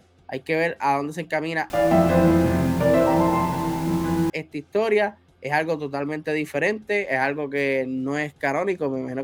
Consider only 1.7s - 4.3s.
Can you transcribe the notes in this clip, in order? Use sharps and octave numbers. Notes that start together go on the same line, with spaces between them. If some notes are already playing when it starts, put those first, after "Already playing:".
E3 D5 F5
F2 E5 G5
E3 C5
F2
C3
C3
E3 A#4 D5
C5 E5
E3
G5 A#5
F2 A5 C6
C3 A5 C6
E3
E3
F2
E3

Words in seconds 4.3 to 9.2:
esta historia es algo totalmente diferente, es algo que no es canónico, me imagino